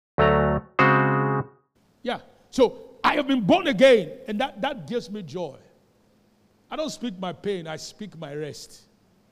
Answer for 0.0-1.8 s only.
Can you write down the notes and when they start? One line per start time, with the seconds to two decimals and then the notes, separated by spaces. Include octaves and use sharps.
0.18 D2 F#3 A3 F#4 A#5
0.79 C#3 G#3 C4 F#4 C5